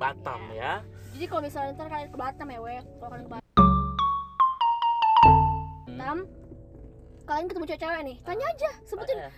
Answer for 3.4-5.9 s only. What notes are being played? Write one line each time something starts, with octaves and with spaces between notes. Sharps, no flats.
C#2 C#3 F#3 D6
C#6
C6
A#5
A#5
A5
A#5
G1 F2 D3 A5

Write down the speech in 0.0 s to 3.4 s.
Batam Iya. ya Jadi kalau misalnya ntar kalian ke Batam ya, weh, kalau kalian ke Hmm.